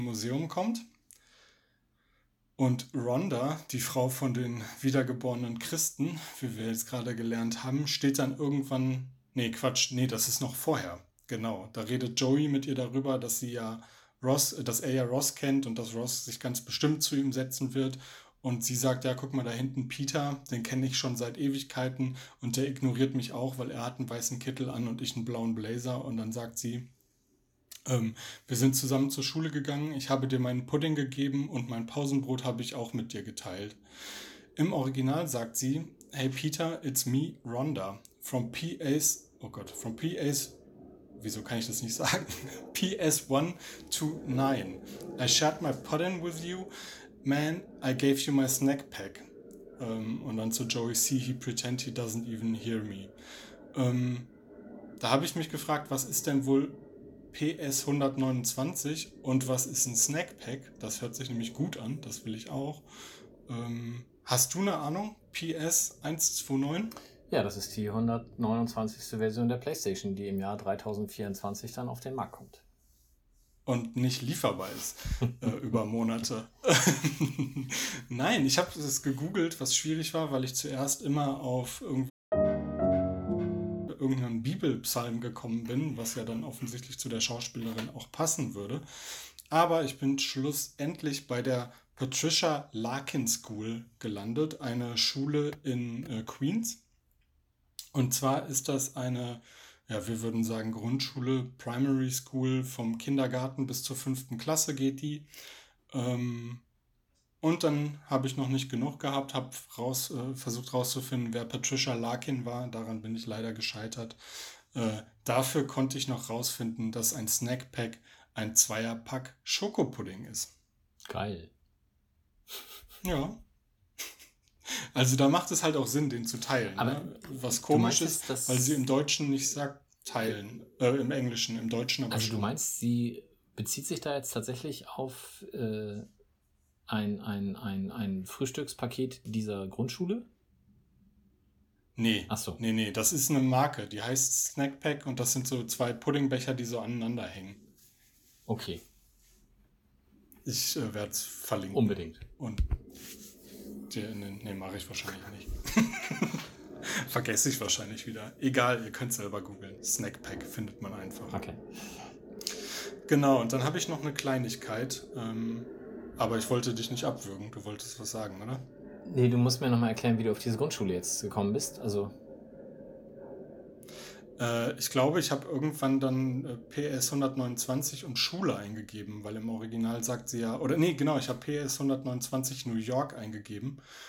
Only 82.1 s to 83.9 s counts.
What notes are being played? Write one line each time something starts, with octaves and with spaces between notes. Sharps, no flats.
D#2 D3 G3 D#5
F#2 C#3 F#3 E5
G#2 F3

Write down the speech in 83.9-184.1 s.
irgendeinen Bibelpsalm gekommen bin, was ja dann offensichtlich zu der Schauspielerin auch passen würde. Aber ich bin schlussendlich bei der Patricia Larkin School gelandet, eine Schule in äh, Queens. Und zwar ist das eine, ja, wir würden sagen Grundschule, Primary School, vom Kindergarten bis zur fünften Klasse geht die. Ähm, und dann habe ich noch nicht genug gehabt, habe raus, äh, versucht rauszufinden, wer Patricia Larkin war. Daran bin ich leider gescheitert. Äh, dafür konnte ich noch rausfinden, dass ein Snackpack ein Zweierpack Schokopudding ist. Geil. Ja. Also da macht es halt auch Sinn, den zu teilen. Aber ne? Was du komisch meinst ist, weil sie im Deutschen nicht sagt teilen. Äh, Im Englischen, im Deutschen aber Also du schon. meinst, sie bezieht sich da jetzt tatsächlich auf äh, ein, ein, ein, ein Frühstückspaket dieser Grundschule? Nee. Ach so. Nee, nee, das ist eine Marke. Die heißt Snackpack und das sind so zwei Puddingbecher, die so aneinander hängen. Okay, Ich äh, werde es verlinken. unbedingt. Und in den, nee, mache ich wahrscheinlich nicht. Vergesse ich wahrscheinlich wieder. Egal, ihr könnt selber googeln. Snackpack findet man einfach. Okay. Genau, und dann habe ich noch eine Kleinigkeit. Ähm, aber ich wollte dich nicht abwürgen. Du wolltest was sagen, oder? Nee, du musst mir nochmal erklären, wie du auf diese Grundschule jetzt gekommen bist. Also, Äh, ich glaube, ich habe irgendwann dann äh, PS 129 und Schule eingegeben, weil im Original sagt sie ja, oder nee, genau, ich habe PS 129 New York eingegeben